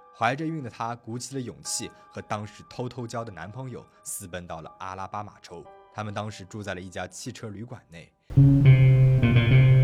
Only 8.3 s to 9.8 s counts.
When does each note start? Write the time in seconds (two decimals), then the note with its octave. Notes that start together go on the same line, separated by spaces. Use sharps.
8.37 C#3
8.65 C3
9.22 A#2
9.36 A#2
9.51 C3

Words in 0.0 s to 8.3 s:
怀着孕的她鼓起了勇气，和当时偷偷交的男朋友私奔到了阿拉巴马州。他们当时住在了一家汽车旅馆内。